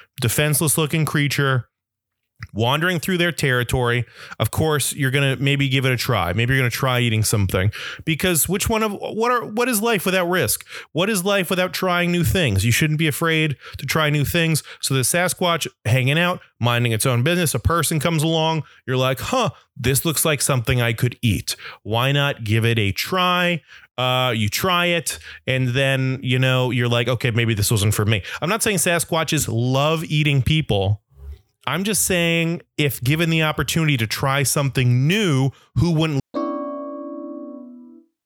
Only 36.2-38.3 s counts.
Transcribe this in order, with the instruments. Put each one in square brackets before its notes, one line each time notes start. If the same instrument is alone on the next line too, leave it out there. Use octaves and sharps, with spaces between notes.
[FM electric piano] B3 D4 E4 [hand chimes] C#4 D5 C#6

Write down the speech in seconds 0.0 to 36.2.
defenseless looking creature wandering through their territory of course you're going to maybe give it a try. Maybe you're going to try eating something. Because which one of what are what is life without risk? What is life without trying new things? You shouldn't be afraid to try new things. So the sasquatch hanging out minding its own business a person comes along you're like huh this looks like something i could eat. Why not give it a try? Uh, you try it and then you know you're like okay maybe this wasn't for me i'm not saying sasquatches love eating people I'm just saying, if given the opportunity to try something new, who wouldn't